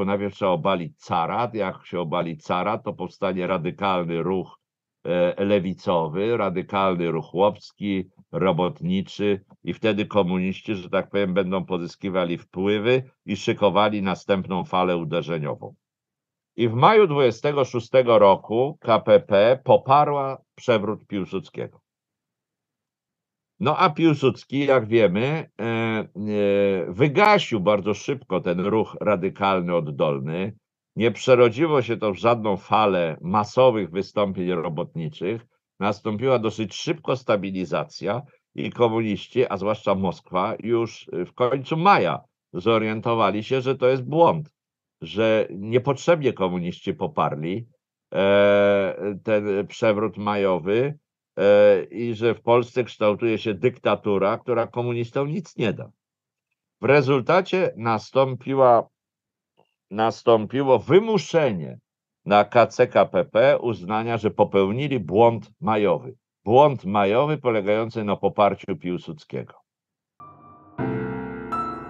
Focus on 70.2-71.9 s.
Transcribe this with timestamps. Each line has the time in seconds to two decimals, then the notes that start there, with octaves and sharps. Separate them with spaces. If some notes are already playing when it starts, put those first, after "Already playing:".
Already playing: D6
70.78 C2 A#2 A3 C4
71.52 E6